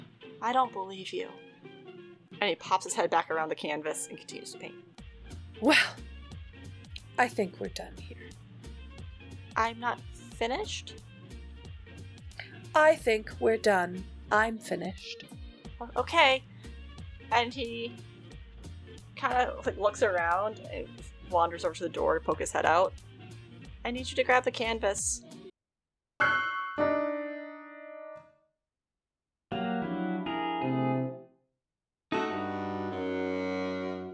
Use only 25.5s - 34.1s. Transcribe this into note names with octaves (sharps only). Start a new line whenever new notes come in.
C#6 E6 F#6 G6 C7
D4 D#4
F#3 A#3 G4 F5
F3 F#3 D4 E4
E4 G#4 A#4
C3 A3 G#4
A3 D#4 F#4
G2
F#2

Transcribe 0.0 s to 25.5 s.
I don't believe you. And he pops his head back around the canvas and continues to paint. Well, I think we're done here. I'm not finished? I think we're done. I'm finished. Okay. And he kind of like looks around and wanders over to the door to poke his head out. I need you to grab the canvas.